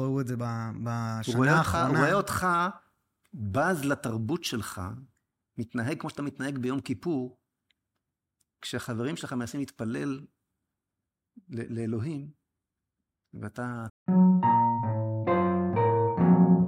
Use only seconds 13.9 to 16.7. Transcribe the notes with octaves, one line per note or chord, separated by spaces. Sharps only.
F#3
A#2 A#5
A2
F#2 F4 C5
A2 A#4
F2 A#2 D#3 F#3